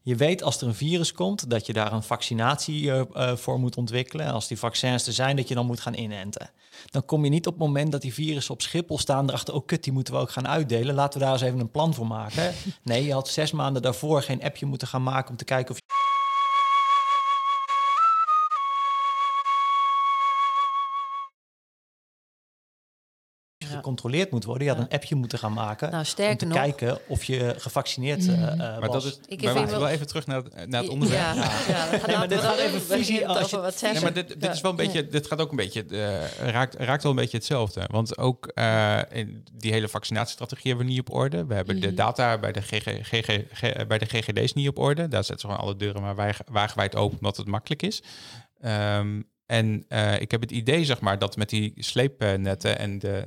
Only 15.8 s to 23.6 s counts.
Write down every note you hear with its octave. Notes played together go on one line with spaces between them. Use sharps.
C#6
C#6
E6
D#6
D#6
C#6
C#6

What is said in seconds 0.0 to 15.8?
Je weet als er een virus komt, dat je daar een vaccinatie eh, eh, voor moet ontwikkelen. En als die vaccins er zijn, dat je dan moet gaan inenten. Dan kom je niet op het moment dat die virussen op Schiphol staan erachter, oh kut, die moeten we ook gaan uitdelen. Laten we daar eens even een plan voor maken. Nee, je had zes maanden daarvoor geen appje moeten gaan maken om te kijken of